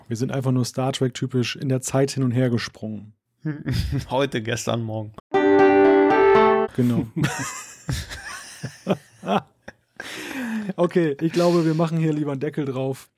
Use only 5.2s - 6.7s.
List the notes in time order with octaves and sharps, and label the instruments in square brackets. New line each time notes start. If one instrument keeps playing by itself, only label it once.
[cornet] D4 [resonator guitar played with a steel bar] G4
[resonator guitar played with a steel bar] G4
E4
[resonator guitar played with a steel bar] G4 [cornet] A4
[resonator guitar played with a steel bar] A3